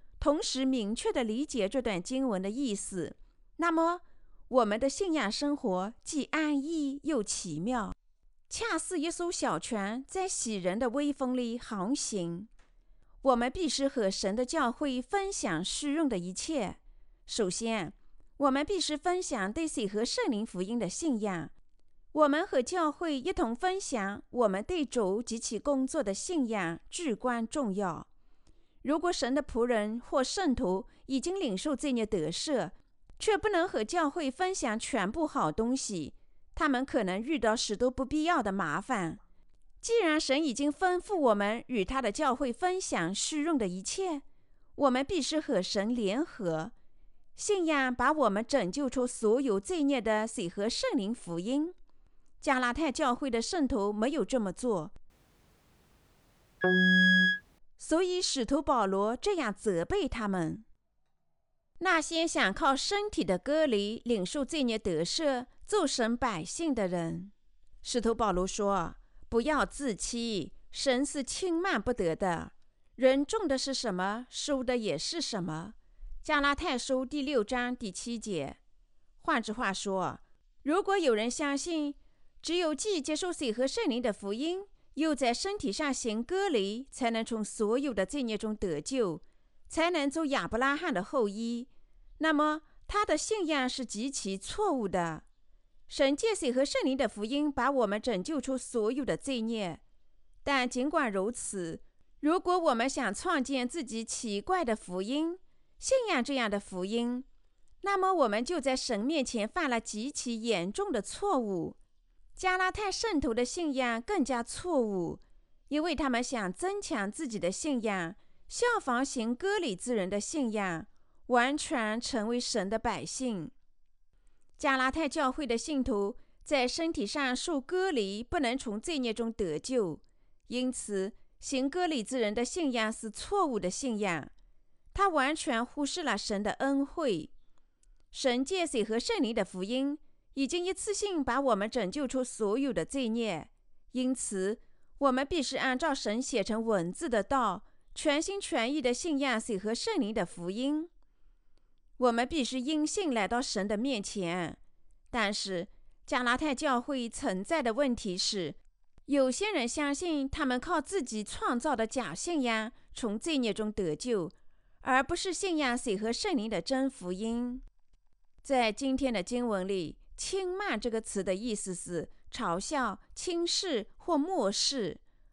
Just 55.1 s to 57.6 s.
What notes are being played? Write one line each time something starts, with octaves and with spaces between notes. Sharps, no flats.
F#3 G#6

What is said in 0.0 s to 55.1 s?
同时明确地理解这段经文的意思，那么我们的信仰生活既安逸又奇妙。恰似一艘小船在喜人的微风里航行。我们必须和神的教会分享虚荣的一切。首先，我们必须分享对水和圣灵福音的信仰。我们和教会一同分享我们对主及其工作的信仰至关重要。如果神的仆人或圣徒已经领受这孽得赦，却不能和教会分享全部好东西，他们可能遇到许多不必要的麻烦。既然神已经吩咐我们与他的教会分享虚荣的一切，我们必须和神联合。信仰把我们拯救出所有罪孽的水和圣灵福音。加拉太教会的圣徒没有这么做，